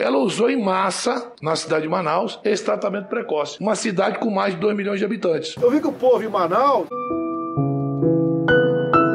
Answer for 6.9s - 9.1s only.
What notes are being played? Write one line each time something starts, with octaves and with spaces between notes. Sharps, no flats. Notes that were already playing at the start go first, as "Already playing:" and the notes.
Already playing: B3 D6
E4
C#3
E3
B3 F#6
E4 E6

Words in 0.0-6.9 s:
Ela usou em massa, na cidade de Manaus, esse tratamento precoce. Uma cidade com mais de 2 milhões de habitantes. Eu vi que o povo em Manaus